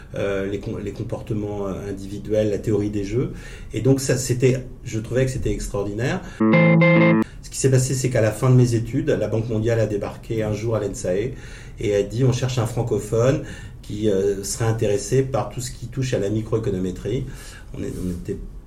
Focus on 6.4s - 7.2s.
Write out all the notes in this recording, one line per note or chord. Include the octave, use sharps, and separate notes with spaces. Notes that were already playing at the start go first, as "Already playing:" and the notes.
Already playing: A2
E3 C5
C5
A2 C5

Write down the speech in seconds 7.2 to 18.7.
Ce qui s'est passé, c'est qu'à la fin de mes études, la Banque mondiale a débarqué un jour à l'ENSAE et a dit on cherche un francophone qui serait intéressé par tout ce qui touche à la microéconométrie. On, on était